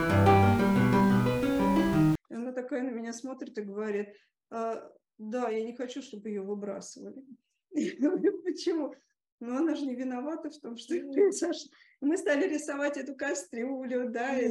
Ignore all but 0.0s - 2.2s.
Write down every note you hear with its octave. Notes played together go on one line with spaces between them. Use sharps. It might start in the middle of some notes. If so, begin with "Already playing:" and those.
Already playing: E3
G2
G4
A#3
G3
B2
G3
B2
B4
C#4
G3
E4
D#3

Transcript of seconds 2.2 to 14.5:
И она такая на меня смотрит и говорит, а, да, я не хочу, чтобы ее выбрасывали. Я говорю, почему? Ну, она же не виновата в том, что произошло мы стали рисовать эту кастрюлю, да, mm-hmm.